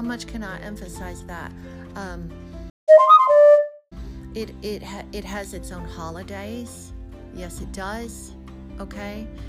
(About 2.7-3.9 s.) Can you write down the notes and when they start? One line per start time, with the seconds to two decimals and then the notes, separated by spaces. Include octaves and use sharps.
2.89 D#5
2.99 C6
3.09 D#6
3.19 C6
3.29 D5